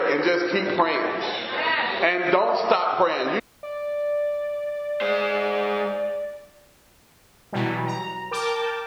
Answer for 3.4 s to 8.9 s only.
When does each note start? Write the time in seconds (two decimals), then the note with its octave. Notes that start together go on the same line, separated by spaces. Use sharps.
3.63 D5
5.01 G#3 C5
7.53 B2 E3 F#3 G3
7.86 A#5
8.31 A#4 G5 A5 D6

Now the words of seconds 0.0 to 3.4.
and just keep praying. And don't stop praying.